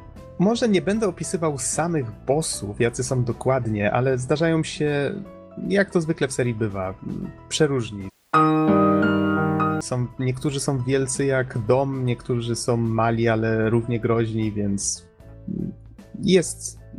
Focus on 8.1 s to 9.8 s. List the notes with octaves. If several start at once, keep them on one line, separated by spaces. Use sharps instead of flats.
D#3 D#6
G2
G2 F6
D#3
D#6